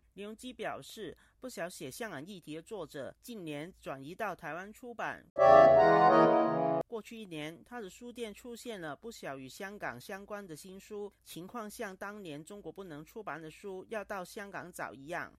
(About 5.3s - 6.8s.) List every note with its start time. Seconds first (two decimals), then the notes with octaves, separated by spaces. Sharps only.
5.39 E2 C#3 G4 C#5 D5 E5
5.77 E3 G#3 F4 F#5 A#5
6.09 E3 A#3 E4 A#4 C#5 D#5
6.26 E4
6.45 C#3 E3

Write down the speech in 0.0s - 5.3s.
李荣基表示，不少写香港议题的作者近年转移到台湾出版。